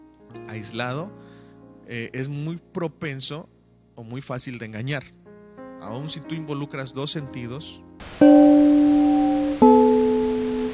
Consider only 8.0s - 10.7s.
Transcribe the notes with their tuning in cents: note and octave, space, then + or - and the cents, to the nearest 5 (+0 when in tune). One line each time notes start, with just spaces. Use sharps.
D4 +0 C5 +35 G5 -30
B3 +25 A4 -30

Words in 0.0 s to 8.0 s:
aislado eh, es muy propenso o muy fácil de engañar. Aún si tú involucras dos sentidos,